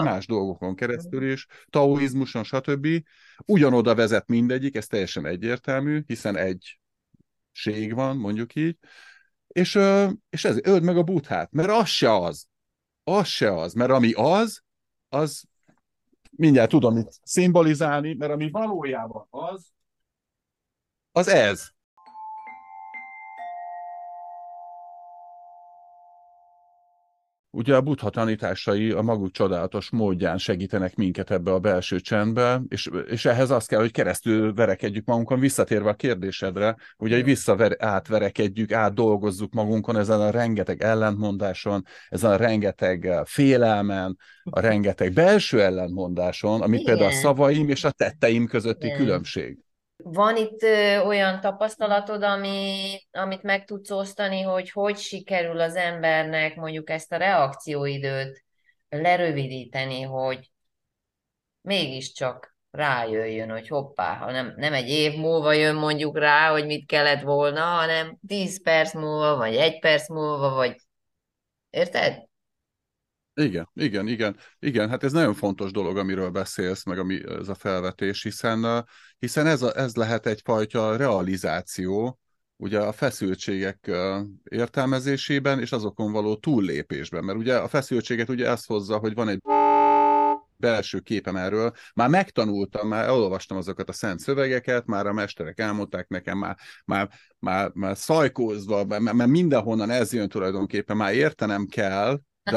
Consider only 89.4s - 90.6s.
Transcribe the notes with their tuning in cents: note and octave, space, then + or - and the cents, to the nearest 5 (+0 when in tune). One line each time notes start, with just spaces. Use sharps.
D4 +0 G#4 +0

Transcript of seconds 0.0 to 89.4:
más dolgokon keresztül is, taoizmuson, stb. Ugyanoda vezet mindegyik, ez teljesen egyértelmű, hiszen egy ség van, mondjuk így, és, és ez, öld meg a buthát, mert az se az. Az se az, mert ami az, az mindjárt tudom mit szimbolizálni, mert ami valójában az, az ez. Ugye a buddha tanításai a maguk csodálatos módján segítenek minket ebbe a belső csendbe, és, és ehhez azt kell, hogy keresztül verekedjük magunkon, visszatérve a kérdésedre, ugye, hogy visszaver, átverekedjük, átdolgozzuk magunkon ezen a rengeteg ellentmondáson, ezen a rengeteg félelmen, a rengeteg belső ellentmondáson, amit Igen. például a szavaim és a tetteim közötti Igen. különbség. Van itt olyan tapasztalatod, ami, amit meg tudsz osztani, hogy hogy sikerül az embernek mondjuk ezt a reakcióidőt lerövidíteni, hogy mégiscsak rájöjjön, hogy hoppá, ha nem, nem egy év múlva jön mondjuk rá, hogy mit kellett volna, hanem tíz perc múlva, vagy egy perc múlva, vagy érted? Igen, igen, igen, igen, hát ez nagyon fontos dolog, amiről beszélsz, meg ami ez a felvetés, hiszen, hiszen ez, a, ez lehet egyfajta realizáció, ugye a feszültségek értelmezésében és azokon való túllépésben, mert ugye a feszültséget ugye ezt hozza, hogy van egy